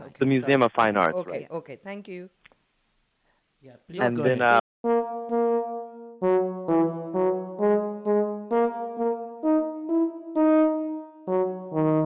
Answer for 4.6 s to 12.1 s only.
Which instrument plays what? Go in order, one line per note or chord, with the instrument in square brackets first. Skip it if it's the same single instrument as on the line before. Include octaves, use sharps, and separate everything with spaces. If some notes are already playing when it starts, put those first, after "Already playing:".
[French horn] A#3
A#3
F#3
E3
F#3
G#3
G#3
A#3
A#3
D#4
E4
D#4
F#3
D#3